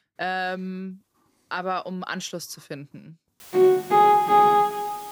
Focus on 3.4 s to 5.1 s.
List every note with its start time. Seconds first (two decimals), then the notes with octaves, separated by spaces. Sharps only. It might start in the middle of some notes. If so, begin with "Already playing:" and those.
3.53 F#4
3.91 G#4
4.28 G#4